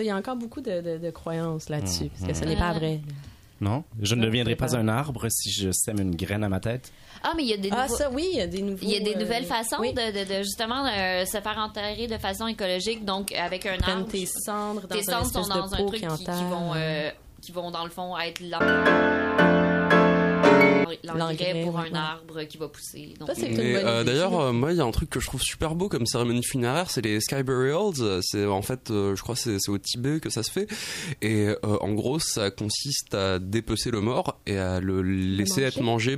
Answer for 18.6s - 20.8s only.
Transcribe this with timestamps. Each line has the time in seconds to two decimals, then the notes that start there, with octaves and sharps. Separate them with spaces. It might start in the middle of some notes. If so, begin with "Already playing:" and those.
Already playing: F2 F3 A3 D4 F6
18.68 F#6
18.86 F2 F3 A3 D4 G#6
19.38 F2 F3 A3 D4 F#6
19.90 F2 F3 A3 D4 G#6
20.43 C#3 F#3 A3 D4
20.61 C#7